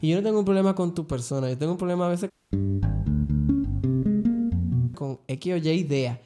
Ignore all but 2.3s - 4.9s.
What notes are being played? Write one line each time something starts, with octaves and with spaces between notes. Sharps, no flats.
G2
G#1
D2
D2
C#4
G1
C3
G#3
A#3
F2
B2